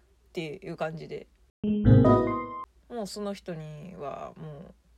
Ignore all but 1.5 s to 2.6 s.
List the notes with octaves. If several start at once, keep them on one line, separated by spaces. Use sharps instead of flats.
G#3
A1 G#2 C3 A#3 C4 G#4
B3 E4 F#4 B4 D#5
C6